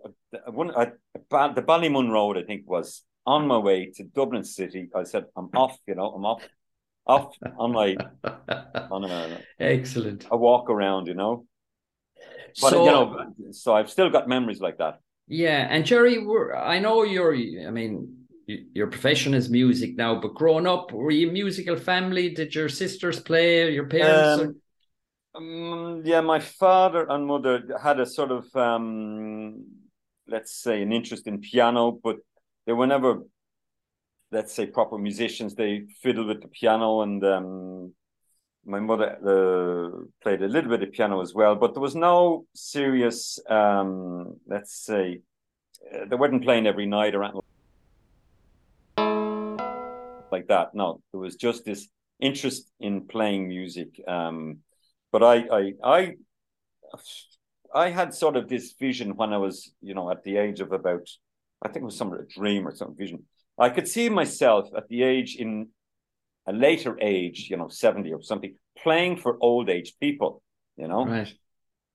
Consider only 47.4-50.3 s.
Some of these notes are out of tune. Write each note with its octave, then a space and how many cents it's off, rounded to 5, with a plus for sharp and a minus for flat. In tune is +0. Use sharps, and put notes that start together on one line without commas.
G#3 +45 E4 +0 D5 -5
B3 +0 E5 +40